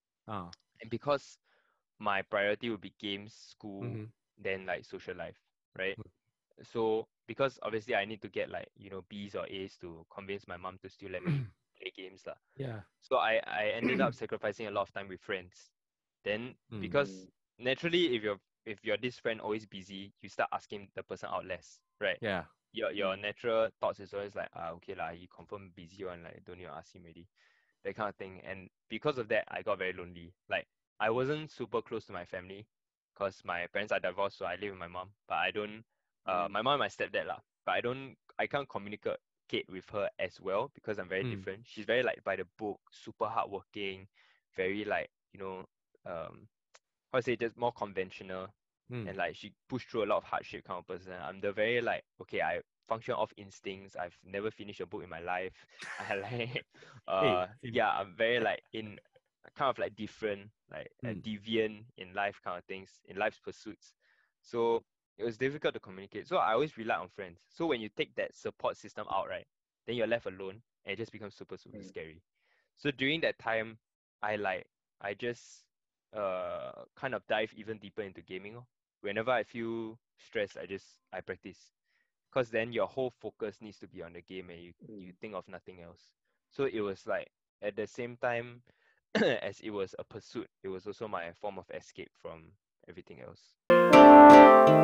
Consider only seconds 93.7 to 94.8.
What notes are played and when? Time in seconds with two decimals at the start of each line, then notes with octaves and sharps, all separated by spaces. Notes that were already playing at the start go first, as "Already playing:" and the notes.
Already playing: F3 A#3 F4 C5
93.92 A3 C4 D4 G4
94.30 A3 C4 G4
94.67 D#3